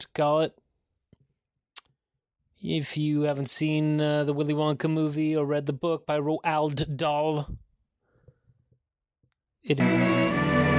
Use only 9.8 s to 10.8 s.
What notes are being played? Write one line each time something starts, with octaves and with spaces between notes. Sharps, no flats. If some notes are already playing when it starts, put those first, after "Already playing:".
Already playing: B2 F#3 B3 E4
C#5
E2 D3 F#3 B3 D5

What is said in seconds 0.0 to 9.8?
to call it. If you haven't seen uh, the Willy Wonka movie or read the book by Roald Dahl, it